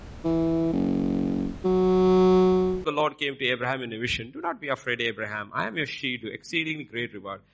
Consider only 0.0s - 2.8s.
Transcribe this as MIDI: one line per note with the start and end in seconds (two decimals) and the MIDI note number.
0.24 0.72 52
0.73 1.50 30
1.65 2.80 54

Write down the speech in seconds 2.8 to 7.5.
the Lord came to Abraham in a vision. Do not be afraid, Abraham. I am your shield, exceedingly great reward.